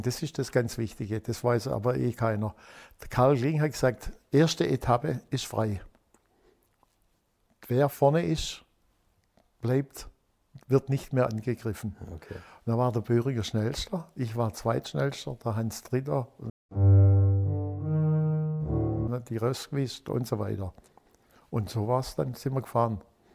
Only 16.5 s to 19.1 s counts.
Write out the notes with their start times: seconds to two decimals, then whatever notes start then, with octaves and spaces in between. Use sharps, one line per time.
16.74 G2
17.42 D3
17.82 D#3
18.62 D2 A2